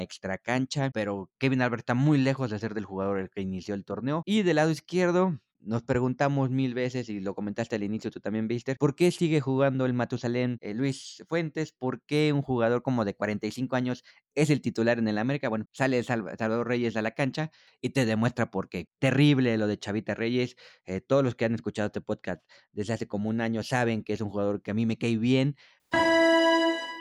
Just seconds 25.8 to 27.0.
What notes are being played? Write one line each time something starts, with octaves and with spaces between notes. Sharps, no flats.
E4 B5